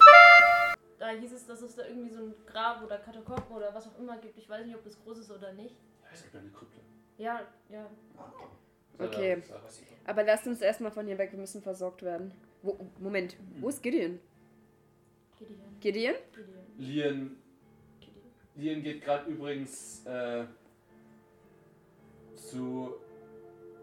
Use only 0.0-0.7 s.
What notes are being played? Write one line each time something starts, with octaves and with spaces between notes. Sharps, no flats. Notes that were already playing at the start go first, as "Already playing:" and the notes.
E6
D5
F5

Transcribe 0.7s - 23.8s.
da hieß es, dass es da irgendwie so ein Grab oder Katakomben oder was auch immer gibt. Ich weiß nicht, ob das groß ist oder nicht. Ja, es gibt eine Krypte. Ja, ja. So, Okay. Aber lasst uns erstmal von hier weg, wir müssen versorgt werden. Wo, Moment, wo ist Gideon? Gideon. Gideon? Gideon. Lien, Gideon. Lien geht gerade übrigens äh, zu